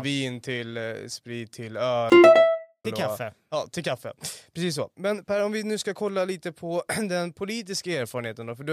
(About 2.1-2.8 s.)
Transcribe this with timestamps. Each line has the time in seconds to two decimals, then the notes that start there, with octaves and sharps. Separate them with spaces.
2.12 F4
2.24 E5
2.36 E5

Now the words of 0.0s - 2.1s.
vin till eh, sprit till öl?